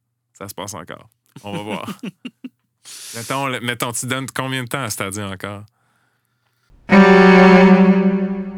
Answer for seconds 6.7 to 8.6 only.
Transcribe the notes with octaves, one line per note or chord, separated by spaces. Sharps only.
F#3 G3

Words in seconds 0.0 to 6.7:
Ça se passe encore. On va voir. mettons, mettons, tu donnes combien de temps à Stadia encore?